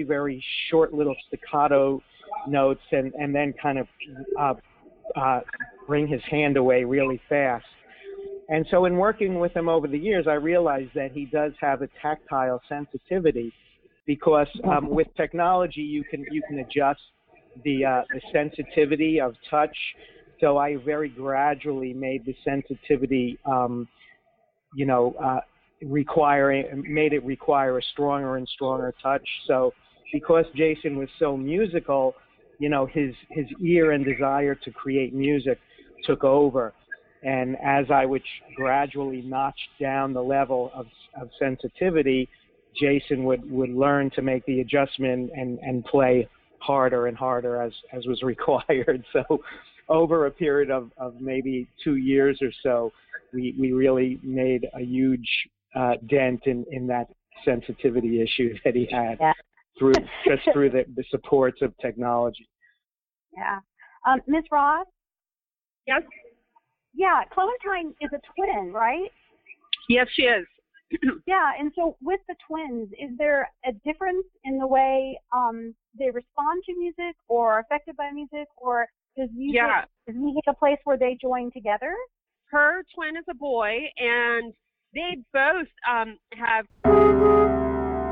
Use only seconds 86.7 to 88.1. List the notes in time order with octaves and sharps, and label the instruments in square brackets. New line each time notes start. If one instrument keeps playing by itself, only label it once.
[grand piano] D2 C3 G3 [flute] G#4
[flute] G#4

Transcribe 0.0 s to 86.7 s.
very short little staccato notes and, and then kind of uh, uh, bring his hand away really fast. And so in working with him over the years, I realized that he does have a tactile sensitivity because um, with technology you can you can adjust the uh, the sensitivity of touch. So I very gradually made the sensitivity, um, you know, uh, requiring made it require a stronger and stronger touch. So because Jason was so musical, you know, his his ear and desire to create music took over. And as I would gradually notch down the level of, of sensitivity, Jason would, would learn to make the adjustment and, and play harder and harder as, as was required. So over a period of, of maybe two years or so, we, we really made a huge uh, dent in, in that sensitivity issue that he had yeah. through just through the, the supports of technology. Yeah. Um, Ms. Ross? Yes. Yeah, Clementine is a twin, right? Yes, she is. yeah, and so with the twins, is there a difference in the way um, they respond to music or are affected by music, or does music yeah. is music a place where they join together? Her twin is a boy, and they both um, have